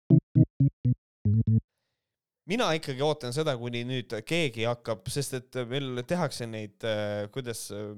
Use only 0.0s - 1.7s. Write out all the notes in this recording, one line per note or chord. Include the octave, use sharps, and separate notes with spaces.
C#3 E3
B2 D#3
C#3
B2
G#2
A2
A2